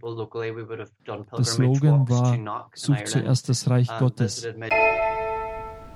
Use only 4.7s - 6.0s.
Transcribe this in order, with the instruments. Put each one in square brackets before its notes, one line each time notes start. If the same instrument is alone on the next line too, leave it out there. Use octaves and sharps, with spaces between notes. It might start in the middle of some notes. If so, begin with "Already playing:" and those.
[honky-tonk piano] A4 E5 C7 D#7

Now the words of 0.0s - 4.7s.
Der Slogan war, such zuerst das Reich Gottes.